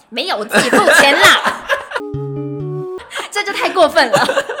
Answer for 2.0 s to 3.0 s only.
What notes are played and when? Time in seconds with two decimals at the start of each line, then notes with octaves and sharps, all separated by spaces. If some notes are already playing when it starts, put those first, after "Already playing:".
Already playing: D4 G#4
2.14 C#3
2.36 D4
2.59 D3 F#4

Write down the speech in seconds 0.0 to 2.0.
没有，我自己付钱啦，